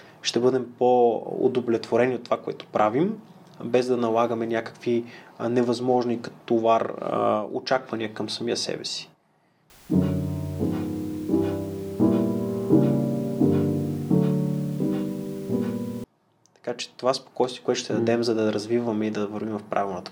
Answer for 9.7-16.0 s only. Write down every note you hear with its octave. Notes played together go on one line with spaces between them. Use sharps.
F#2 D3 F#3
G#2 F3 G#3 B3
G2 E3 G3
A#2 G3 B3 E4
C#3 E3 G3 A#3 D4
G2 D3 F3 A#3
D3 F#3 A3
D#3 G3 B3
A#2 G3 B3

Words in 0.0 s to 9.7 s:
ще бъдем по-удовлетворени от това, което правим, без да налагаме някакви невъзможни като товар очаквания към самия себе си.